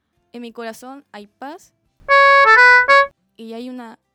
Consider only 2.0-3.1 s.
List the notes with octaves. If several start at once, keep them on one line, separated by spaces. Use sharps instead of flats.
C#5
A4
B4
C#5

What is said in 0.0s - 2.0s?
en mi corazón hay paz